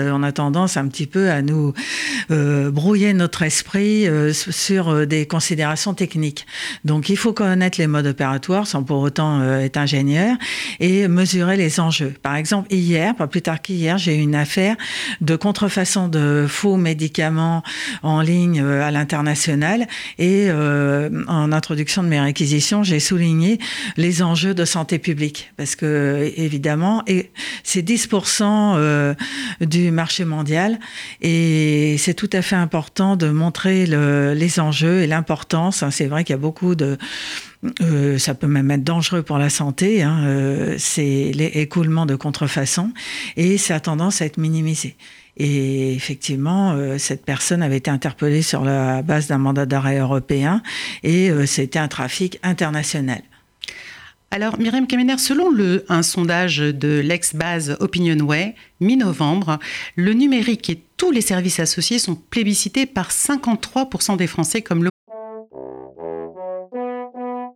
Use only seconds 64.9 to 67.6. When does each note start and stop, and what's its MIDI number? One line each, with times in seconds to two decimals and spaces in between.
65.09 65.37 57
65.53 65.87 36
65.97 66.27 40
66.36 66.60 54
66.73 67.03 59
67.15 67.44 59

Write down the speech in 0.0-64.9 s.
euh, on a tendance un petit peu à nous euh, brouiller notre esprit sur des considérations techniques. Donc il faut connaître les modes opératoires sans pour autant être ingénieur et mesurer les enjeux. Par exemple, hier, pas plus tard qu'hier, j'ai eu une affaire de contrefaçon de faux médicaments en ligne à l'international et en introduction de mes réquisitions, j'ai souligné les enjeux de santé publique. Parce que, évidemment, c'est 10% euh, du marché mondial et c'est tout à fait important de montrer les enjeux et l'importance. Hein. C'est vrai qu'il y a beaucoup de... Euh, ça peut même être dangereux pour la santé, hein, euh, c'est l'écoulement de contrefaçon, et ça a tendance à être minimisé. Et effectivement, cette personne avait été interpellée sur la base d'un mandat d'arrêt européen et c'était un trafic international. Alors, Myriam Kemener, selon un sondage de l'ex-base Opinionway, mi-novembre, le numérique et tous les services associés sont plébiscités par 53% des Français comme le